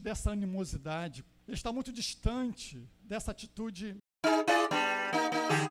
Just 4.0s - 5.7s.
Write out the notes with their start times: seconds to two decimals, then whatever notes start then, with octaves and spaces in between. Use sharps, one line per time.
4.24 D#4 G#4
4.48 E4 G#4 D5
4.71 G3 B3 D4
5.13 A#3 D#4
5.32 A#3 D#4
5.49 D3 G4 G#4